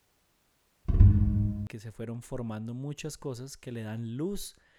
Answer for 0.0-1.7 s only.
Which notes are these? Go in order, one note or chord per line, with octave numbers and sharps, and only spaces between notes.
G#2
A2
G#2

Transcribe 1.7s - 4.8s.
que se fueron formando muchas cosas que le dan luz